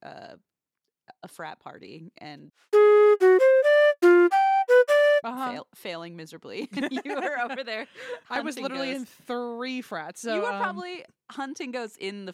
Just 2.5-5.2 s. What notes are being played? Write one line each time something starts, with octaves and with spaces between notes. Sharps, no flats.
G#4
F#4
C5
D5
F4
G5
B4
D5